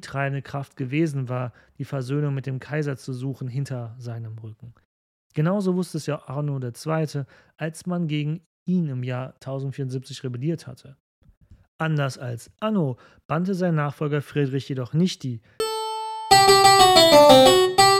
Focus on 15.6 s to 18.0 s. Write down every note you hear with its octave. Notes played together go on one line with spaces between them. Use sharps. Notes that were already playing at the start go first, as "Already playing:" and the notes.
Already playing: A4
G4
G4
G4
F#4
E4
D4
C4
F#4
G4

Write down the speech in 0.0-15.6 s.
treibende Kraft gewesen war, die Versöhnung mit dem Kaiser zu suchen hinter seinem Rücken. Genauso wusste es ja Arno II., als man gegen ihn im Jahr 1074 rebelliert hatte. Anders als Anno bannte sein Nachfolger Friedrich jedoch nicht die